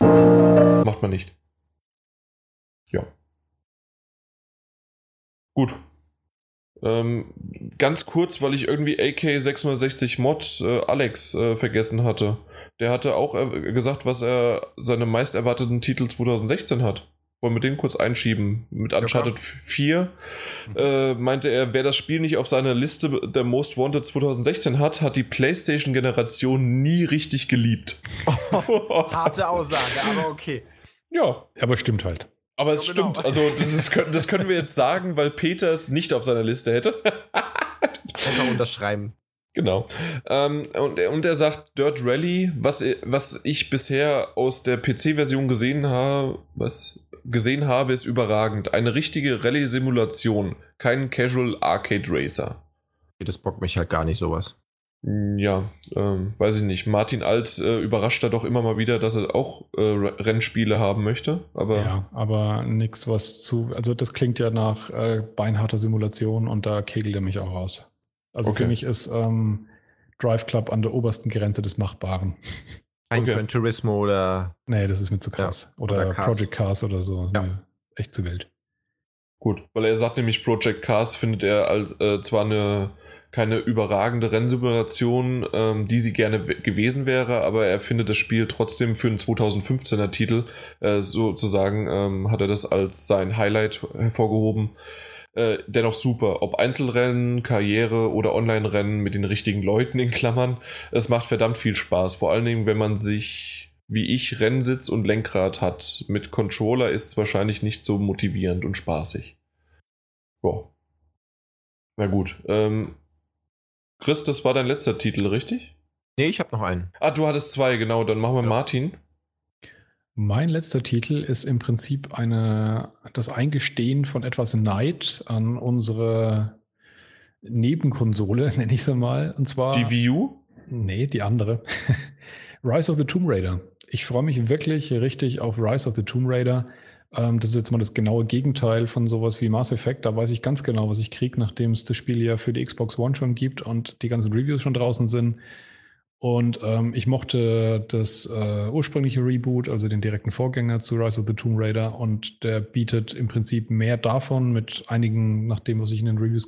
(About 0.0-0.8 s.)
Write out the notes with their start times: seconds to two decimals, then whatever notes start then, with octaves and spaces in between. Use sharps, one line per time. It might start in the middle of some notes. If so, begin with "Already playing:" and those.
0.01 A#2 F3 A#3 D4 F4 D#5
0.38 D#5
0.56 D5